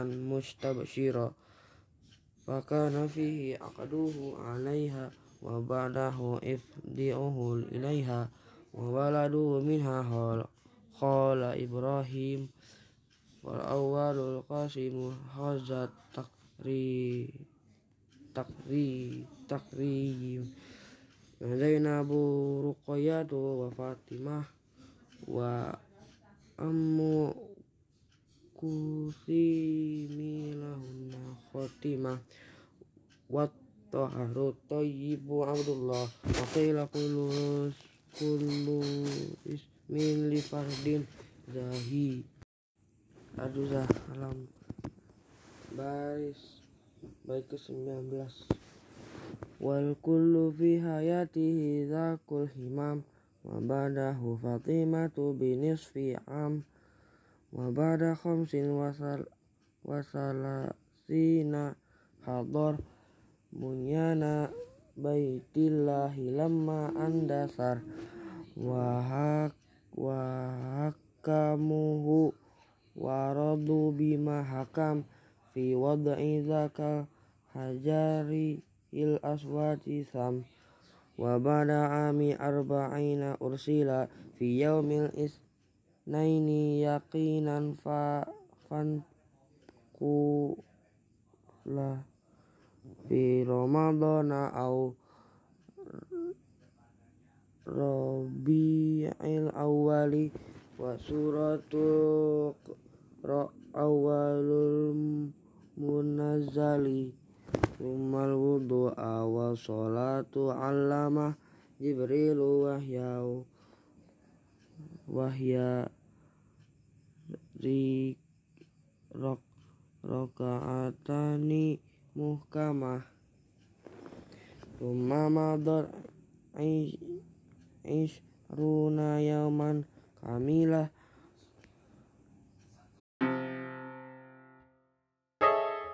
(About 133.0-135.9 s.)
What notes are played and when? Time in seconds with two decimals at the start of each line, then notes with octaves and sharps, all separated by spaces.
133.21 C3 F3
135.41 G#4 A4 C#5 D#5 E5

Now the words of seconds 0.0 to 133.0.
مستبشرا فكان فيه عقده عليها وبعده إفدئه إليها وولده منها قال إبراهيم والأول القاسم هذا تقريم زينب رقية وفاطمة وأم kusimi lahunna khotimah. Wat taharu tayyibu abdullah. Wa qila kullu kullu ismin li fardin zahi. Aduh zah alam. Baris. Baik ke 19 wal kullu fi hayatihi zakul himam. Wa badahu fatimatu binisfi am wa ba'da khamsin wasal wasalasina hadar bunyana baitillahi lamma andasar. Wa hak wa hakamuhu waradu bima hakam fi wad'i zaka hajari il aswati sam. Wa ba'da ami arba'ina ursila fi yaumil isnaini yaqinan fa fanku la fi ramadana au rabi'il awali wa suratu awalul munazzali Umal wudu'a wa salatu allama Jibrilu wahyau Wahya ri rok rokaatani muhkamah. Umma madar ishruna yauman kamilah.